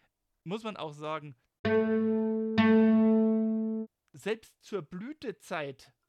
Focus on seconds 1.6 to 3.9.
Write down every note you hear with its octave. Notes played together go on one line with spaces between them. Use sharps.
A3
A3